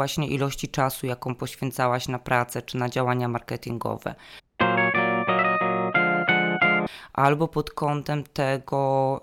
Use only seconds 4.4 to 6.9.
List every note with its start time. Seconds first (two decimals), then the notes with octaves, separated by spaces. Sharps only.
4.61 A#2 F#3 A#3 C5
4.77 C#5
4.94 A#2 F#3 A#3 D5
5.27 A#2 F#3 A#3 D#5
5.39 E5
5.44 D#5
5.61 A#2 F#3 A#3
5.94 D3 F3 G#3 F5
6.28 D3 F3 G#3 F#5
6.62 D3 F3 G#3 F5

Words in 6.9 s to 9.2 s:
albo pod kątem tego,